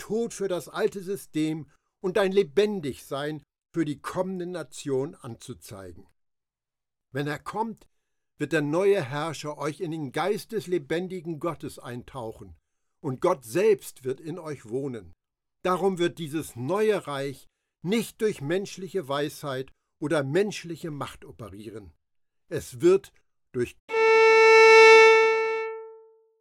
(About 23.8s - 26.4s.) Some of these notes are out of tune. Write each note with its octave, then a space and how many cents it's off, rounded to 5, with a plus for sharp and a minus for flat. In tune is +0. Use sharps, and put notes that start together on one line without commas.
A4 +20